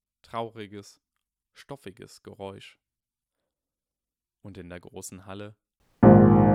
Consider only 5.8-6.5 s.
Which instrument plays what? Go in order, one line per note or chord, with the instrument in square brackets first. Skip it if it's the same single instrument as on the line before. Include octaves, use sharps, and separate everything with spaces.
[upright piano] A#1 G#2 D#3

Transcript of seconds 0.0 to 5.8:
trauriges, stoffiges Geräusch. Und in der großen Halle,